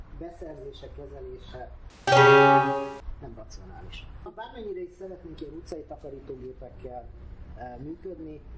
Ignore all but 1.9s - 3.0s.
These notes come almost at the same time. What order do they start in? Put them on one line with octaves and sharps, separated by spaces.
G4 C#4 C#3